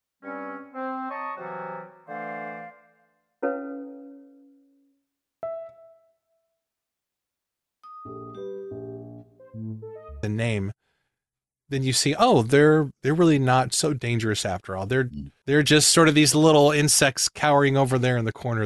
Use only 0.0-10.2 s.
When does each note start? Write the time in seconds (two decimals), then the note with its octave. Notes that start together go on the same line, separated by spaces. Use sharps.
0.23 G2 G3 C4 C#4
0.74 C4 C5
1.10 C#5 D#5 A5 A#5 C#6 D#6
1.37 C3 E3 F#3 G3 F#4
2.08 D3 E3 A3 C5 D5 F5
3.42 C#4 E4 A4 B4 C#5 F5
5.43 E5
7.83 D#6
8.05 A#1 G4 A4
8.35 G3 G4 B4
8.71 A#1
9.39 C5
9.54 A2
9.82 A4
9.95 D#5
10.08 C#2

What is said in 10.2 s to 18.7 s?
a name, then you see, oh, they're they're really not so dangerous after all. They're mm. they're just sort of these little insects cowering over there in the corner.